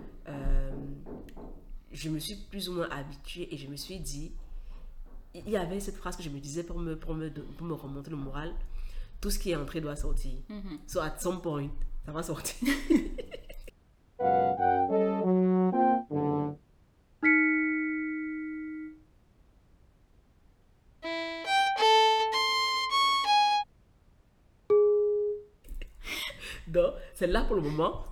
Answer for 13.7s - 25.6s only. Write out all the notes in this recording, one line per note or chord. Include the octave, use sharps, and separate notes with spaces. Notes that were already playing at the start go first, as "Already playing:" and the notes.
C#2 F#2 B2 B4 F5 F#5
F#2 F#5 G5
G3 C#4 A4 D#5
F#3
A#3 C4 F4 G5
F#1 G2 D3
D#4 F6 B6 C#7
E4
G5
A4
C6
C#6
G#5
G#4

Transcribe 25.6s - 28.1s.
Donc, c'est là pour le moment.